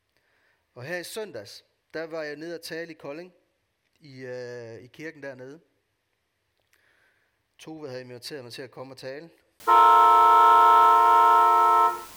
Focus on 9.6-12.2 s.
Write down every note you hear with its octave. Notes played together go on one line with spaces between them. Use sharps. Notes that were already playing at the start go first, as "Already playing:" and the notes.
F4 A4 A#4